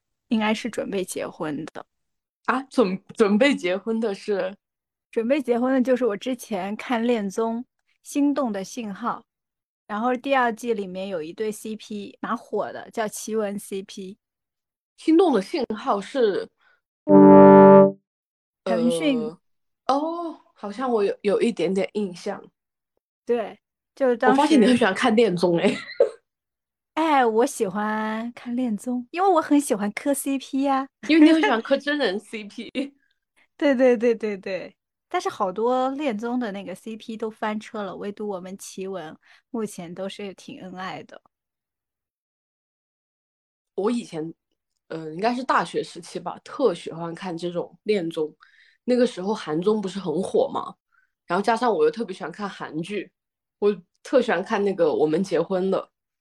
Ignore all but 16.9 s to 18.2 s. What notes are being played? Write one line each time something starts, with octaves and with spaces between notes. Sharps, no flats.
D3 G3 D4